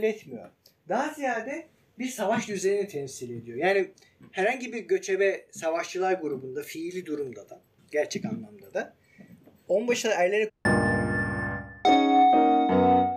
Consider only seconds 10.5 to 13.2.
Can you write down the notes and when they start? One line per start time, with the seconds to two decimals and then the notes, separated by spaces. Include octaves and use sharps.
10.65 C#2 G2 A#2 A6
11.85 C#4 D#4 G#4 F#5
12.33 A#3 C#4 D#4
12.69 F#2 F#3 B3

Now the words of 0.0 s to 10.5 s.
etmiyor. Daha ziyade bir savaş düzenini temsil ediyor. Yani herhangi bir göçebe savaşçılar grubunda fiili durumda da gerçek anlamda da onbaşı erleri